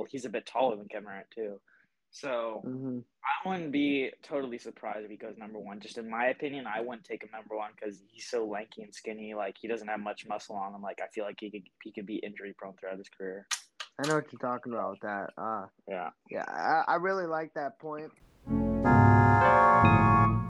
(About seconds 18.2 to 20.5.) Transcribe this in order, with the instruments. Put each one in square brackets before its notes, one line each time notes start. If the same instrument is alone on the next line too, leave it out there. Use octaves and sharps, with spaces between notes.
[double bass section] F1 A3 C#4
[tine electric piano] C#2 B2 [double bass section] G#2 [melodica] F#3 F4 G#4
[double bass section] A#1 A#2 F3 [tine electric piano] C5 D5 [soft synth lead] C#6
[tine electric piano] G1 A2 D#6